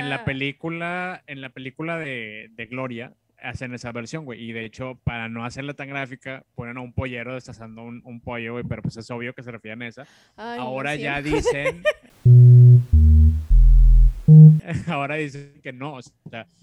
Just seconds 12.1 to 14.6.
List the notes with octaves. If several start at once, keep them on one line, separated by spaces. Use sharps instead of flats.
B2
D#2
E1
D#3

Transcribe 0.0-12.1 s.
En la película, en la película de, de Gloria, hacen esa versión, güey. Y de hecho, para no hacerla tan gráfica, ponen a un pollero destazando un, un pollo, güey. Pero pues es obvio que se refieren a esa. ahora ya dicen,